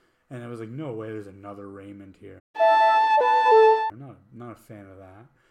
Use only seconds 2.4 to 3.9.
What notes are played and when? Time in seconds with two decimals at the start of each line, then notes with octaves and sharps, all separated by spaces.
2.59 E5 A5
2.80 E5
3.17 D5
3.21 B4 A5
3.45 B4
3.52 A4